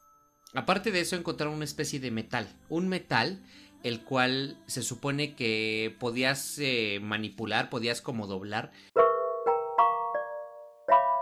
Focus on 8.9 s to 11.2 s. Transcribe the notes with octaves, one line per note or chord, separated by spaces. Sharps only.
G#4 A#4 B4 E5 C#6
A#4 G5 A#5
F5 A#5 C#6 D6
D5
C#5 E5 F5 B5 D6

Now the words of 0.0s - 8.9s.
Aparte de eso, encontraron una especie de metal. Un metal el cual se supone que podías eh, manipular, podías como doblar